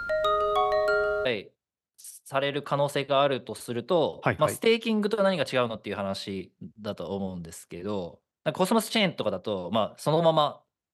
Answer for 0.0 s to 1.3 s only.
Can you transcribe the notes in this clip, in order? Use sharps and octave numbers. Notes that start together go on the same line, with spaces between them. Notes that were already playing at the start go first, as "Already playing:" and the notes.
Already playing: F6
D#5
G#4 D#6
G#4
F#5 C#6
D#5
G#4 F6
G#4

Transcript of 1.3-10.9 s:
い される可能性があるとすると、はいはいまあ、 staking と何が違うのっていう話だと思うんですけど、コスモスチェーンとかだと、まあ、そのまま